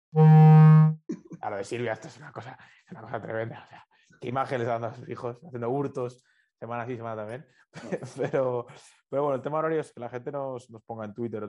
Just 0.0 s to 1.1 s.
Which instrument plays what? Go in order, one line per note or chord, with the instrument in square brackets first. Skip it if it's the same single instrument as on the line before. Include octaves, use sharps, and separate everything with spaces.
[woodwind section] D#3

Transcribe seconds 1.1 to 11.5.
a lo de Silvia, esto es una cosa, es una cosa tremenda. O sea, qué imágenes dando a sus hijos, haciendo hurtos, semana sí, semana también. Pero, pero bueno, el tema horario es que la gente nos, nos ponga en Twitter o